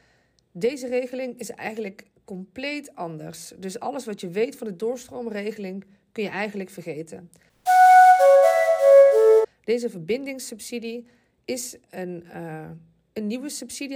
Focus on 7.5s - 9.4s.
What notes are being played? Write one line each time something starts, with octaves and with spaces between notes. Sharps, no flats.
F#5
C#5
E5
C#5
A4